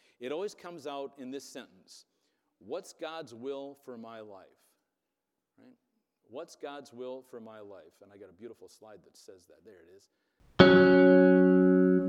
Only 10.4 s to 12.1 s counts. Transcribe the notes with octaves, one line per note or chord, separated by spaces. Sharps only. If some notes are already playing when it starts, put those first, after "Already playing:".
F#3 C#4